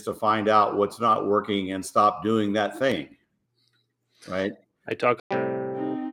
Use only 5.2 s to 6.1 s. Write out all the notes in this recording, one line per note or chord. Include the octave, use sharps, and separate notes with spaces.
A2 C3 G3
C4 D#4